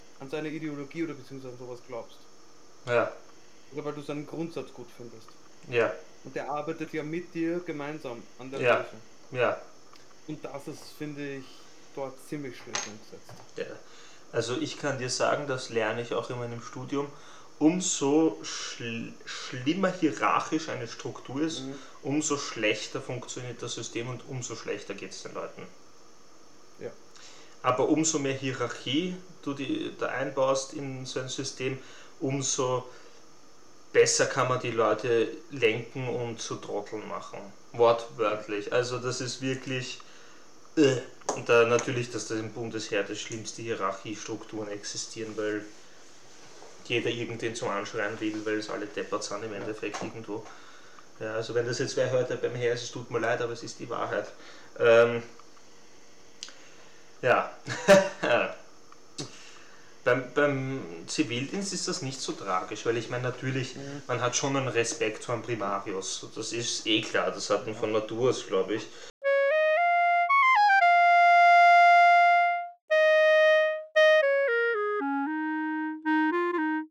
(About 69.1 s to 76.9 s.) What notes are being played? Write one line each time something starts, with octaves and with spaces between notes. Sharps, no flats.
C#5
D#5
F5
C#6
C6
G#5
G5
F5
D#5
D#5
C#5
A#4
G#4
C#4
D#4
D#4
F4
F4
D#4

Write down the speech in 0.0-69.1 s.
an seine Ideologie oder beziehungsweise an sowas glaubst. Ja. Oder weil du seinen Grundsatz gut findest. Ja. Und der arbeitet ja mit dir gemeinsam an der ja. Ja. Und das ist, finde ich, dort ziemlich schlecht umgesetzt. Ja. Also ich kann dir sagen, das lerne ich auch in meinem Studium. Umso schl schlimmer hierarchisch eine Struktur ist, mhm. umso schlechter funktioniert das System und umso schlechter geht es den Leuten. Ja. Aber umso mehr Hierarchie du die, da einbaust in so ein System, umso besser kann man die Leute lenken und zu Trotteln machen. Wortwörtlich. Also das ist wirklich. Und da natürlich, dass das im Bundesheer das schlimmste Hierarchiestrukturen existieren, weil jeder irgendden zum Anschreien will, weil es alle deppert sind im Endeffekt irgendwo. Ja, also wenn das jetzt wer hört beim Heer ist, es tut mir leid, aber es ist die Wahrheit. Ähm, ja. beim, beim Zivildienst ist das nicht so tragisch, weil ich meine, natürlich, mhm. man hat schon einen Respekt vor dem Primarius. Das ist eh klar, das hat man von Natur aus, glaube ich